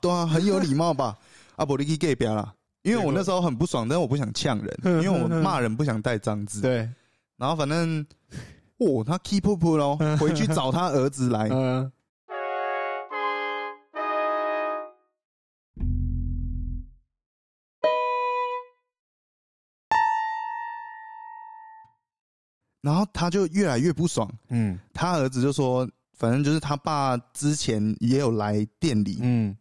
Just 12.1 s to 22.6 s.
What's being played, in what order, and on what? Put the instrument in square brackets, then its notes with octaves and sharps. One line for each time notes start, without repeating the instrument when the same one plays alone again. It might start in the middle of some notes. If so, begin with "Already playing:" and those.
[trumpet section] F#4 G#4 C#5 D#5 F5 F#5
D4 G#4 C5 C6
D#4 E4 F#4 G#4 D#5
[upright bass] E1 C2
[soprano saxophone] B4 [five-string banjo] D#5
[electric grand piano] A5 A#5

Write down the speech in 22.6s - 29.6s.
然后他就越来越不爽。嗯他儿子就说，反正就是他爸之前也有来店里，嗯。